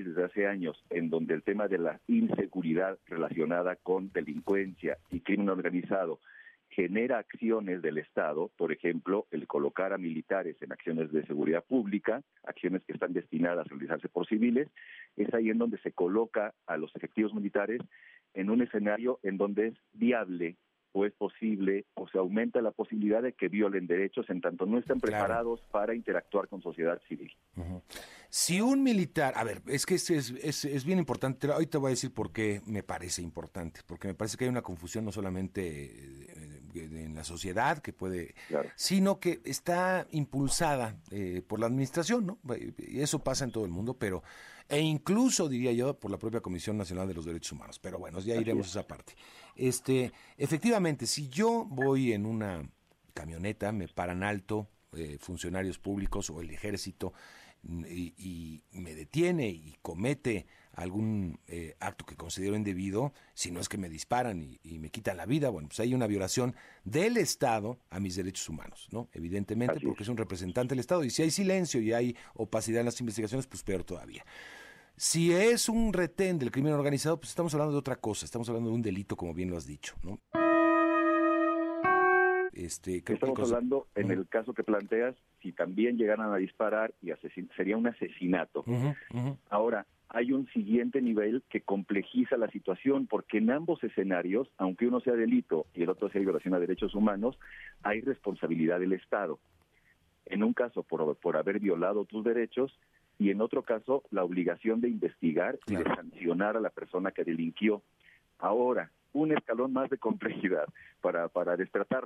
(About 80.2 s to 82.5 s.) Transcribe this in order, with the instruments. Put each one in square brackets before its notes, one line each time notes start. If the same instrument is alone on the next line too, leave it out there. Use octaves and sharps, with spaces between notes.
[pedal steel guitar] E4 [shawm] D#5
[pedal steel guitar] F#4 [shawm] G5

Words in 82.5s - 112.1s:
Este, estamos hablando, en el caso que planteas, si también llegaran a disparar y sería un asesinato. Ahora, hay un siguiente nivel que complejiza la situación, porque en ambos escenarios, aunque uno sea delito y el otro sea violación a derechos humanos, hay responsabilidad del Estado. En un caso por, por haber violado tus derechos y en otro caso la obligación de investigar y de sancionar a la persona que delinquió. Ahora, un escalón más de complejidad para, para despertar